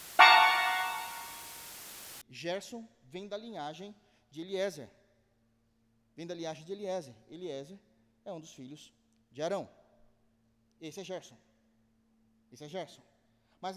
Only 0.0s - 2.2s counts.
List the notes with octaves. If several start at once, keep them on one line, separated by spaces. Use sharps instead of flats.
F5 F#5 A5 A#5 C#6 D6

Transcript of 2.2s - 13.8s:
Gerson vem da linhagem de Eliezer. Vem da linhagem de Eliezer. Eliezer é um dos filhos de Arão. Esse é Gerson. Esse é Gerson. Mas